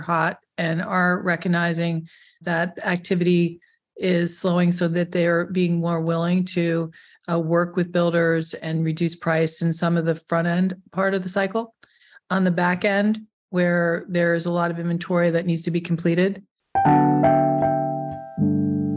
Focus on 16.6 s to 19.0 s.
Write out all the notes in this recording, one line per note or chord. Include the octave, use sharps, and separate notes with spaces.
G5
D3 F#3 B3 D4 F#5 A5
E5 G5
E5 G5
G2 D3 A3 D4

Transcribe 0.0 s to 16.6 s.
hot and are recognizing that activity is slowing so that they're being more willing to uh, work with builders and reduce price in some of the front end part of the cycle. On the back end where there's a lot of inventory that needs to be completed.